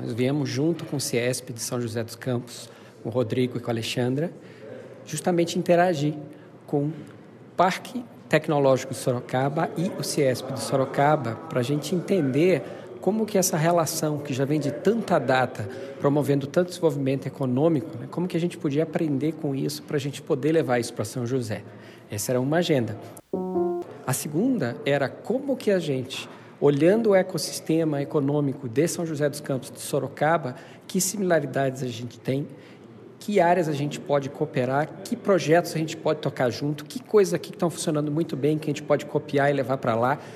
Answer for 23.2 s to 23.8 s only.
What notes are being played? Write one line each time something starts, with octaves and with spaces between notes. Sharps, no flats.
F#3
F4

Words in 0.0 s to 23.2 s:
Nós viemos junto com o Ciesp de São José dos Campos, com o Rodrigo e com a Alexandra, justamente interagir com o Parque Tecnológico de Sorocaba e o Ciesp de Sorocaba, para a gente entender como que essa relação, que já vem de tanta data, promovendo tanto desenvolvimento econômico, né? como que a gente podia aprender com isso para a gente poder levar isso para São José. Essa era uma agenda.